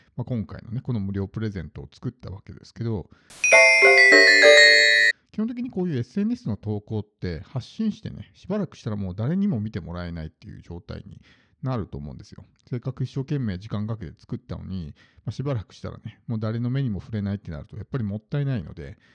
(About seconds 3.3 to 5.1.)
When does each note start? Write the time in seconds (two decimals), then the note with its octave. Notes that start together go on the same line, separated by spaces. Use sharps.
3.44 D#7
3.52 C5 E5 A5 C#6 C7 D7
3.82 G4 C5 F5 C7
3.98 B6
4.12 D4 G4 A#4 C#5 E5 A#6
4.27 A6
4.42 A4 D5 G5 G#6
4.57 A#6